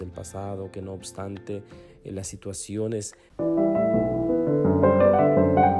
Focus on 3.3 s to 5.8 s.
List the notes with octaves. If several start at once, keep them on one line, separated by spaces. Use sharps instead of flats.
E3 D5
G3 E5
A2 E5
B1
E3
B3
D3
F#2
G3 C5
B3 D5
F#5
D3 E5
F#2 C5
G3 F#5
G5